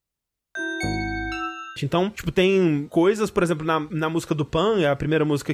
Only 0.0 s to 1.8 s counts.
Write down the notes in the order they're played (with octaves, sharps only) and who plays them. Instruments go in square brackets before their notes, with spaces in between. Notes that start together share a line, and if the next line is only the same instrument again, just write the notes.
[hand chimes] E4 F#4 E5 [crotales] G6
[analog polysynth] G#1 C#7 [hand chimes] E4 F#5
[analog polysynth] E6 [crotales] F7